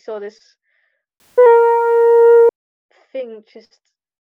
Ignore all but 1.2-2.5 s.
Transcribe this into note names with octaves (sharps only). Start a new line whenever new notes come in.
B4
A#4